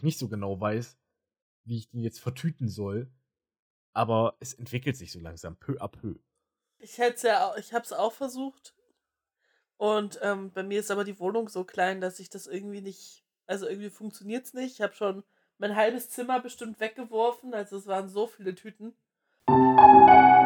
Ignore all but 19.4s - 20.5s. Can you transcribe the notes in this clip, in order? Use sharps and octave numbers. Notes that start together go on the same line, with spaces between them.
C3 A5
G#5
C2
F#5